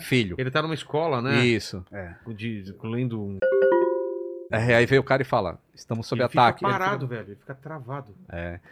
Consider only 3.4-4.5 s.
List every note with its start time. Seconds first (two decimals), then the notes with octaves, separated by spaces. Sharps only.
3.42 C5
3.52 G4
3.62 C5
3.72 F4
3.82 F#4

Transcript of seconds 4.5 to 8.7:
É, aí veio o cara e fala: estamos sob ele ataque. Fica Ele parado, fica- velho. Ele fica travado. É.